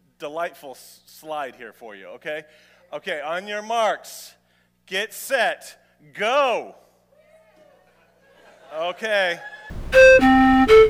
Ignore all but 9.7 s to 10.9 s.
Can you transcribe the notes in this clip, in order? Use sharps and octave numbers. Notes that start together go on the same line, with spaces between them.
C5
C4
A4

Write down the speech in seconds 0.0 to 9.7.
delightful slide here for you, okay? Okay, on your marks, get set, go. Okay.